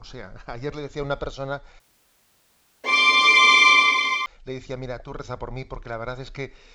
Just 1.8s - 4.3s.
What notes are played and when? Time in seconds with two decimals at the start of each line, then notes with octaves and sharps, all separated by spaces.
2.88 C6 D6